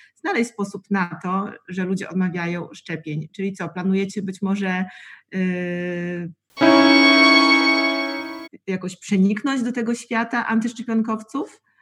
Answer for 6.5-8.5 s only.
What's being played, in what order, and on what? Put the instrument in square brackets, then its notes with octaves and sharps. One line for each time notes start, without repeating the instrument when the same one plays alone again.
[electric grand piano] C#4 D#4 E4 [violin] C#6